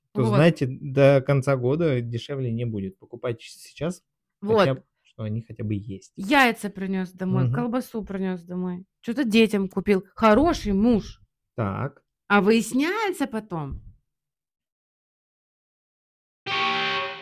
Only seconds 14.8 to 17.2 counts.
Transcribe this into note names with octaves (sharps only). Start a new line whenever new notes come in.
G4 C#5